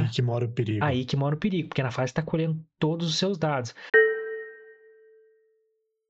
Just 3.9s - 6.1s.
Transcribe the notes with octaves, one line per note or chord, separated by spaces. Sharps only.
A4 G6 A#6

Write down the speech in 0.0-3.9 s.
Aí que mora o perigo. Aí que mora o perigo, porque na fase está colhendo todos os seus dados.